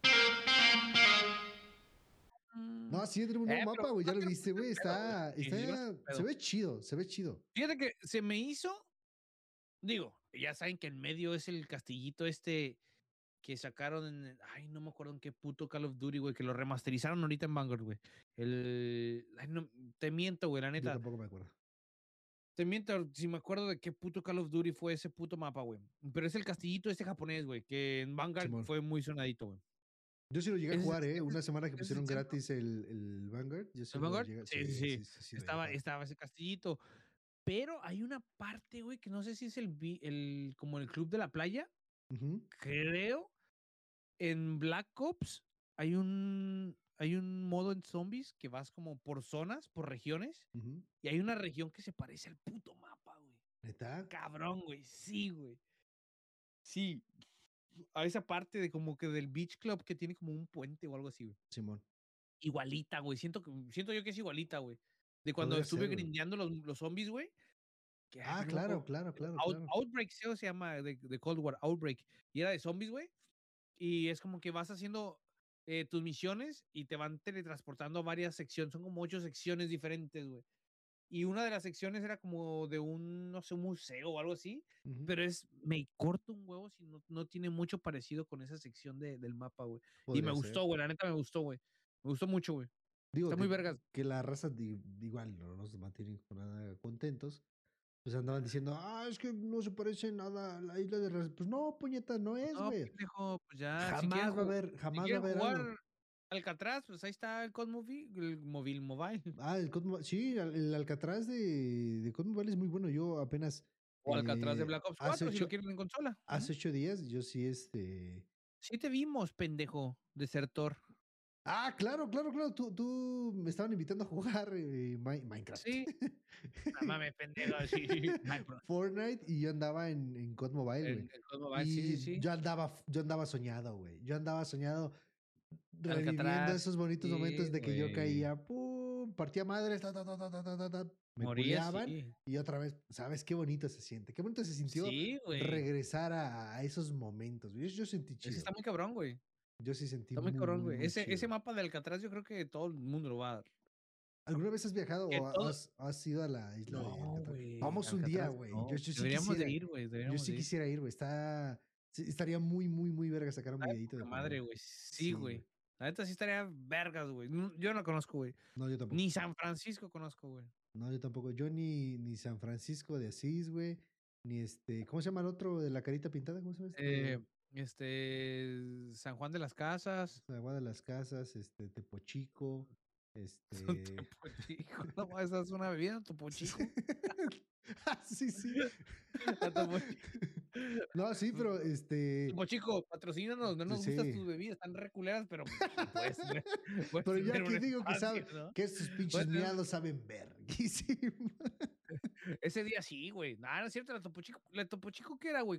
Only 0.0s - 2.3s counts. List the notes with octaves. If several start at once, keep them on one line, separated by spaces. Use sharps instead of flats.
C4
A#3
C4
A#3
A#3
G#3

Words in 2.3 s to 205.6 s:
No, sí, es un Eh, nuevo mapa, güey. Ya lo viste, no güey. Está, no está, pedo. se ve chido, se ve chido. Fíjate que se me hizo, digo, ya saben que en medio es el castillito este que sacaron en, ay, no me acuerdo en qué puto Call of Duty, güey, que lo remasterizaron ahorita en Vanguard, güey. El, ay, no, te miento, güey, la Yo neta. tampoco me acuerdo. Te miento si me acuerdo de qué puto Call of Duty fue ese puto mapa, güey. Pero es el castillito este japonés, güey, que en Vanguard Simón. fue muy sonadito, güey. Yo sí lo llegué a jugar, ¿eh? Una semana que pusieron gratis el, el Vanguard. Yo sí ¿El lo Vanguard? llegué- Sí, sí, sí. sí, sí, Estaba, estaba ese castillito. Pero hay una parte, güey, que no sé si es el, el como el club de la playa. Creo en Black Ops hay un hay un modo en zombies que vas como por zonas, por regiones y hay una región que se parece al puto mapa, güey. ¿Neta? Cabrón, güey. Sí, güey. Sí. A esa parte de como que del beach club que tiene como un puente o algo así, güey. Simón. Igualita, güey. Siento que siento yo que es igualita, güey. De cuando Podría estuve ser, grindeando los, los zombies, güey. que, Ah, claro, claro, claro, Out- claro. Outbreak se llama de, de Cold War, Outbreak. Y era de zombies, güey. Y es como que vas haciendo eh, tus misiones y te van teletransportando a varias secciones. Son como ocho secciones diferentes, güey. Y una de las secciones era como de un, no sé, un museo o algo así. Pero es, me corto un huevo si no, no tiene mucho parecido con esa sección de- del mapa, güey. Y me ser. gustó, güey. La neta me gustó, güey. Me gustó mucho, güey. Digo, Está que, muy vergas. que la raza di- igual no nos mantienen con nada contentos. Pues andaban diciendo, ah, es que no se parece nada a la isla de Ras-". Pues no, puñeta, no es, No, güey. pendejo, pues ya. jamás va a haber, si jamás va a haber jugar algo. Alcatraz, pues ahí está el COD Movie, el móvil mobile. Ah, el sí, el Alcatraz de, de Cod Mobile es muy bueno. Yo apenas O Alcatraz de eh, Black Ops hace 4, si lo quieren en consola. hace ocho días, yo sí este... Sí te vimos, pendejo, desertor. Ah, claro, claro, claro. Tú, tú me estaban invitando a jugar eh, Minecraft. Sí. no mames, pendejo. Sí, sí. Fortnite y yo andaba en, en COD Mobile, güey. COD Mobile, y sí, sí. Yo andaba, yo andaba soñado, güey. Yo andaba soñado reviviendo Alcatraz, esos bonitos sí, momentos de que wey. yo caía, pum, partía madres, ta, ta, ta, me Moría, sí. y otra vez, ¿sabes qué bonito se siente? Qué bonito se sintió sí, regresar a, a, esos momentos. Yo, yo sentí chido. Eso está muy cabrón, güey. Yo sí sentí Está muy cabrón, güey. muy Ese, ese mapa de Alcatraz yo creo que todo el mundo lo va a dar. ¿Alguna vez has viajado o has, has ido a la isla de No, Alcatraz? güey. Vamos un día, Alcatraz, güey. no. Yo, yo sí Deberíamos quisiera, de ir, güey. yo sí de ir. quisiera ir, güey. Está, sí, estaría muy, muy, muy verga sacar un videito de madre, güey. Sí, Sí, güey. güey. La neta sí estaría vergas, güey. Yo no conozco, güey. No, yo tampoco. Ni San Francisco conozco, güey. No, yo tampoco. Yo ni, ni San Francisco de Asís, güey. Ni este. ¿Cómo se llama el otro de la carita pintada? ¿Cómo se llama este? Eh, este, San Juan de las Casas. Agua de las Casas, este, Tepochico. Este. Topo Chico. No, esa es una bebida, Topo Chico. Ah, sí, sí. No, sí, pero este. Topo Chico, patrocínanos. No nos gustan Sí. tus bebidas, están reculeras, pero puedes, tener- puedes Pero que un digo que sabe, ¿no? que estos pinches Puedes tener- miados saben verguísimo. Ese día sí, güey. Nada, no es cierto, la Topo Chico. ¿La Topo Chico qué era, güey?